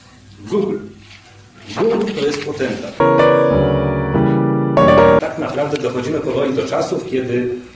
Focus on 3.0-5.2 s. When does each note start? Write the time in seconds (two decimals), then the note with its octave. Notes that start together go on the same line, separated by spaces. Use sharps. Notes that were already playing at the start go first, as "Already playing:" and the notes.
Already playing: C#3 E3 B3 A#4 C#5
3.18 B4 D5
3.50 D2 C#3 F#3
4.14 C#3 E3 G3 A#3
4.77 E2 B2 G3 A#3 D4 C#5
4.88 D5
4.98 A#4 C#5